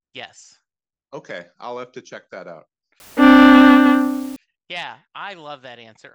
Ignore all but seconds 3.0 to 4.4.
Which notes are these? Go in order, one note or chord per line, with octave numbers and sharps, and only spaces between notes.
C4 D4